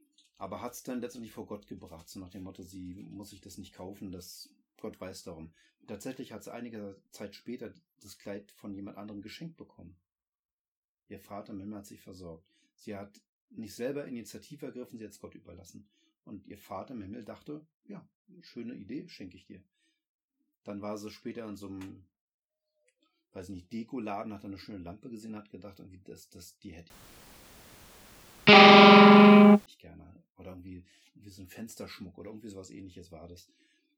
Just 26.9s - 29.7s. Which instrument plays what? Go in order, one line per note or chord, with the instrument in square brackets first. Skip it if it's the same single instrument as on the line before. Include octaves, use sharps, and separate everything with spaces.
[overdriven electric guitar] G#3 G4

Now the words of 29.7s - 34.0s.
ich gerne. Oder irgendwie, irgendwie so ein Fensterschmuck oder irgendwie sowas ähnliches war das.